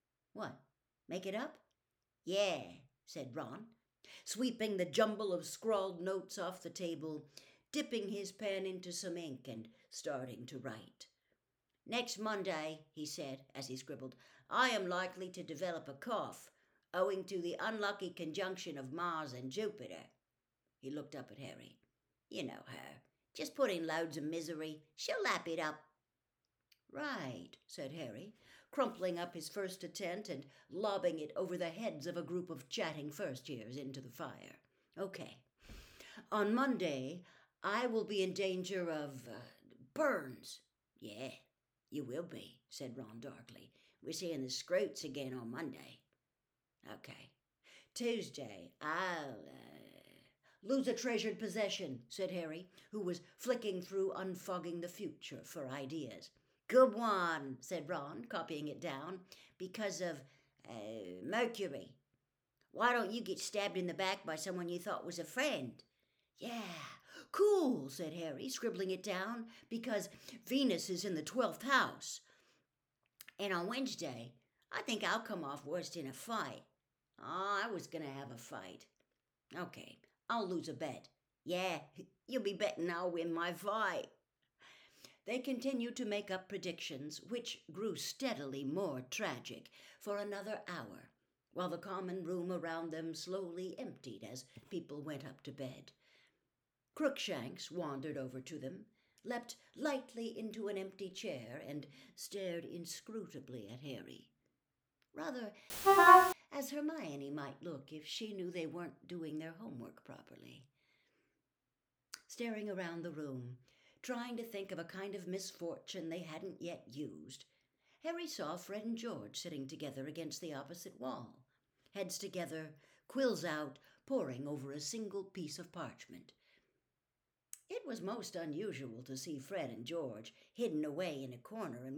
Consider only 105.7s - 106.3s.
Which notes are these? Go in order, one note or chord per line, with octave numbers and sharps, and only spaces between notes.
G4
F4
F#4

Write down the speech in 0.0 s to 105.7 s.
What? Make it up? Yeah, said Ron, sweeping the jumble of scrawled notes off the table, dipping his pen into some ink and starting to write. Next Monday, he said as he scribbled, I am likely to develop a cough, owing to the unlucky conjunction of Mars and Jupiter. He looked up at Harry. You know her. Just put in loads of misery. She'll lap it up. Right, said Harry, crumpling up his first attempt and lobbing it over the heads of a group of chatting first years into the fire. Okay. On Monday, I will be in danger of uh, burns. Yeah, you will be, said Ron darkly. We're seeing the Skrewts again on Monday. Okay. Tuesday, I'll uh, lose a treasured possession, said Harry, who was flicking through Unfogging the Future for ideas. Good one, said Ron, copying it down, because of uh, Mercury. Why don't you get stabbed in the back by someone you thought was a friend? Yeah, cool, said Harry, scribbling it down, because Venus is in the 12th house. And on Wednesday, I think I'll come off worst in a fight. Oh, I was going to have a fight. Okay, I'll lose a bet. Yeah, you'll be betting I'll win my fight. They continued to make up predictions, which grew steadily more tragic, for another hour, while the common room around them slowly emptied as people went up to bed. Crookshanks wandered over to them, leapt lightly into an empty chair, and stared inscrutably at Harry. Rather